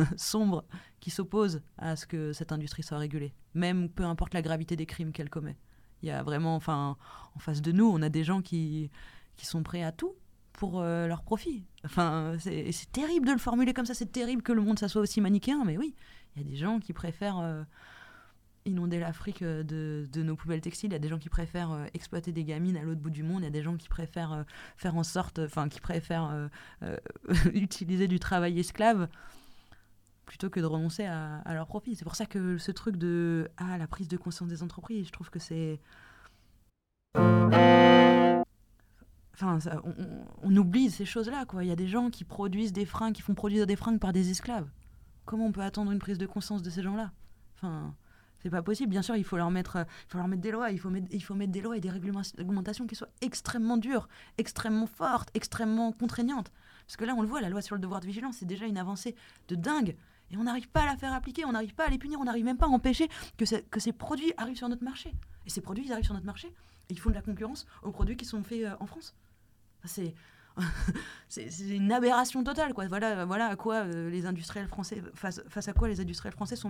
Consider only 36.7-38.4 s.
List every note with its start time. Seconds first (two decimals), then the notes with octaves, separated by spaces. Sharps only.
37.15 A2 F3
37.52 F3 B3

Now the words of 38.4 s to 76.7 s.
Enfin, on, oublie ces choses-là. Il y a des gens qui produisent des fringues, qui font produire des fringues par des esclaves. Comment on peut attendre une prise de conscience de ces gens-là? Enfin, c'est pas possible. Bien sûr, il faut leur mettre, il faut leur mettre des lois, il faut mettre, il faut mettre des lois et des réglementations qui soient extrêmement dures, extrêmement fortes, extrêmement contraignantes. Parce que là, on le voit, la loi sur le devoir de vigilance, c'est déjà une avancée de dingue. Et on n'arrive pas à la faire appliquer, on n'arrive pas à les punir, on n'arrive même pas à empêcher que, ces produits arrivent sur notre marché. Et ces produits, ils arrivent sur notre marché. Et ils font de la concurrence aux produits qui sont faits euh, en France. C'est une aberration totale quoi. Voilà voilà à quoi euh, les industriels français face, à quoi les industriels français sont